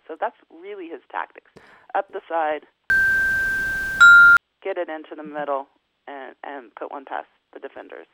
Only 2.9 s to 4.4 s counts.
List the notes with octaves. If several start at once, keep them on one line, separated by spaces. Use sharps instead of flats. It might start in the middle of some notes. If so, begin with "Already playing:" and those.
Already playing: G6
F6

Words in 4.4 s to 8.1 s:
get it into the middle, and, and put one past the defenders.